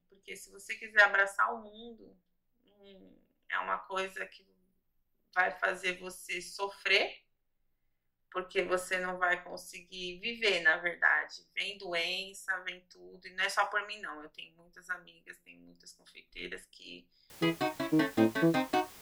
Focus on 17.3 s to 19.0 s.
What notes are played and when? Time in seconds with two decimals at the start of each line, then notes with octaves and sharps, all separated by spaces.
17.42 E3 E4 G#4
17.61 D#4 F#4
17.80 C#4 E4
17.92 D#3
17.99 A3 C#4
18.17 A2 C4 D#4
18.35 A3 C#4
18.42 E3
18.54 C4 D#4
18.73 D#4 F#4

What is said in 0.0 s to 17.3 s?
Porque se você quiser abraçar o mundo, hum, é uma coisa que vai fazer você sofrer, porque você não vai conseguir viver, na verdade. Vem doença, vem tudo, e não é só por mim, não. Eu tenho muitas amigas, tenho muitas confeiteiras que